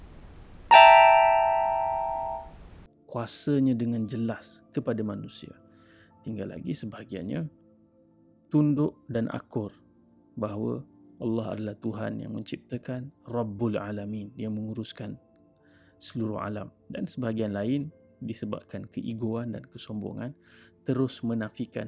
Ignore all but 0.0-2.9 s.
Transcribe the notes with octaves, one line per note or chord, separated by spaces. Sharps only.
E5 G5 A5 A#5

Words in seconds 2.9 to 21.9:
kuasanya dengan jelas kepada manusia. Tinggal lagi sebahagiannya tunduk dan akur bahawa Allah adalah Tuhan yang menciptakan Rabbul Alamin yang menguruskan seluruh alam dan sebahagian lain disebabkan keegoan dan kesombongan terus menafikan